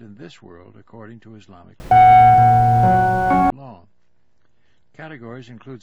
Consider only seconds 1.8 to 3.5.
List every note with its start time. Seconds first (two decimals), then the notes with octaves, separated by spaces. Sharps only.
1.91 A#2 F#5
2.38 A#2
2.83 F#3
3.30 C#4